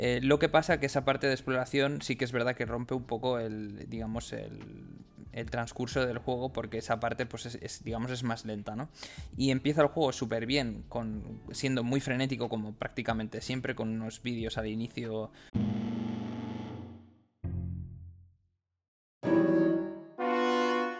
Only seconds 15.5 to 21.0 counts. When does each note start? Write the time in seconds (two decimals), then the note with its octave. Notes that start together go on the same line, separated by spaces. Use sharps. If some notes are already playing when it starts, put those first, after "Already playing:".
15.54 F#2 A#2 G#3 A#3
17.44 F1
19.23 E2 D#3 F#3 G3 D#4 E4
20.19 B3 D4 F4 F#4